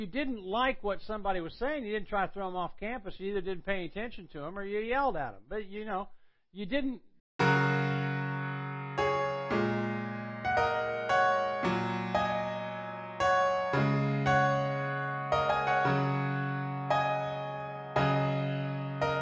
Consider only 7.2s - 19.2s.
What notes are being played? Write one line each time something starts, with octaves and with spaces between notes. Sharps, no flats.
C#3 F#3 F#4 A#4
G#4 C#5
A#2 G#3
F#5
A#4 D#5
C#5 F#5
A#2 F#3
D#5 G#5
C#5 F#5
C#3 G#3
C#5 F#5
A#4 D#5
D#5 G#5
C#5 F#5
C#3 F#3
D#5 G#5
C#3 F#3 D#5 G#5
A#4 D#5